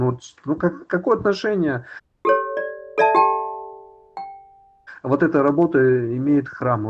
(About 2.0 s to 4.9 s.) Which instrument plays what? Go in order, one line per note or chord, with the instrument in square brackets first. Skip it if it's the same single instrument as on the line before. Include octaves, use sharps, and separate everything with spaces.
[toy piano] G4 A4 C#5
D5
A4 D5 E5 A5
G4 G5 A5
G5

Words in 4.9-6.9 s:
вот эта работа имеет к храму?